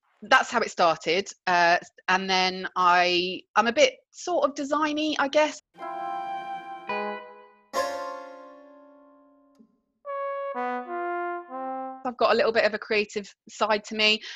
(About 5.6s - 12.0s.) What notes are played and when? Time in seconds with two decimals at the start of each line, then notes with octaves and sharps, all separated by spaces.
5.79 E4 F4 G5 C6
6.89 G#3 B4
7.74 C#4 D4 F4 C5 C#5
10.07 C#5
10.55 B3
10.88 F4
11.50 C4